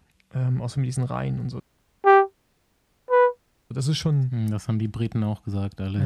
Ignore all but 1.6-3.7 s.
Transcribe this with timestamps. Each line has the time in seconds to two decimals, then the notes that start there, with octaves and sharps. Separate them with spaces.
2.05 G4
3.11 B4